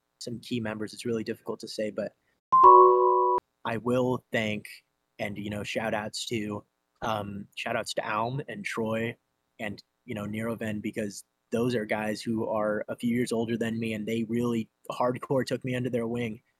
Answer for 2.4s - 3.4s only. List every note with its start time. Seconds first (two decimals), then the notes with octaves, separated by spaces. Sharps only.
2.52 C6
2.63 F#4 B4 D5 B5 C#6